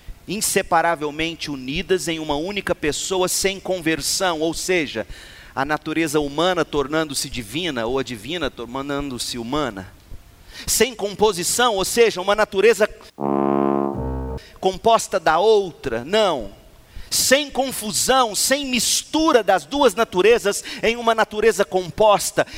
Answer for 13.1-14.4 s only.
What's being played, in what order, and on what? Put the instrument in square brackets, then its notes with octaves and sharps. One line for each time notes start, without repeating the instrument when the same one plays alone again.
[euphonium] C#2
[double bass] C2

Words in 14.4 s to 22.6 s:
composta da outra, não. Sem confusão, sem mistura das duas naturezas em uma natureza composta.